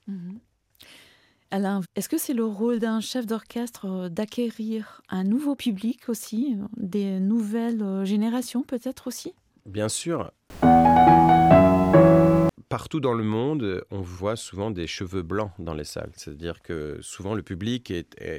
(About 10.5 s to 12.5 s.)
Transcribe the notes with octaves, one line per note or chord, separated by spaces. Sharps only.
E2 F#5
G#5
F#5
E3 G#5
F#5
F#2 E5
E3 C#5